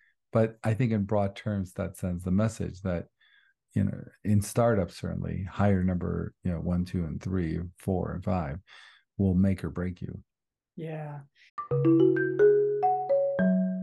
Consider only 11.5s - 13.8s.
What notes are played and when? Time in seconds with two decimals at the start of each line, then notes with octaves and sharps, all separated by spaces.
11.58 D6
11.71 C#3
11.85 E4
12.00 F#4
12.16 G6
12.39 G#4
12.83 F#5
13.09 C#5
13.39 F#3